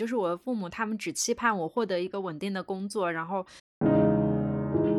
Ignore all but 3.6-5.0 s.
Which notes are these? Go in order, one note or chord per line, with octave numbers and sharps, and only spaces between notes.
E2 C#3 G#3 D#4
E3 G#3 D#4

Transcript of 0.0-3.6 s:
就是我的父母他们只期盼我获得一个稳定的工作，然后